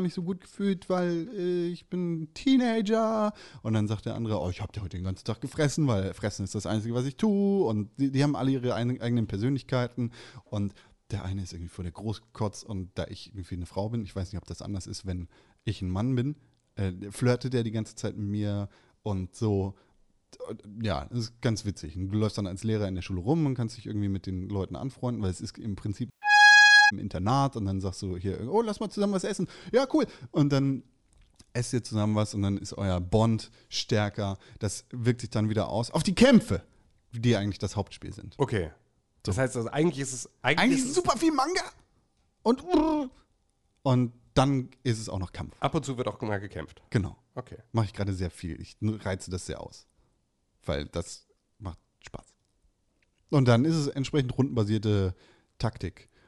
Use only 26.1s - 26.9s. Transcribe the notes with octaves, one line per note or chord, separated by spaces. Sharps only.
G#5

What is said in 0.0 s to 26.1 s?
nicht so gut gefühlt, weil äh, ich bin Teenager. Und dann sagt der andere, oh, ich habe dir heute den ganzen Tag gefressen, weil Fressen ist das Einzige, was ich tue und die, die haben alle ihre eigenen Persönlichkeiten und der eine ist irgendwie vor der Großkotz und da ich irgendwie eine Frau bin, ich weiß nicht, ob das anders ist, wenn ich ein Mann bin, äh, flirtet der die ganze Zeit mit mir und so. Ja, das ist ganz witzig. Und du läufst dann als Lehrer in der Schule rum und kannst dich irgendwie mit den Leuten anfreunden, weil es ist im Prinzip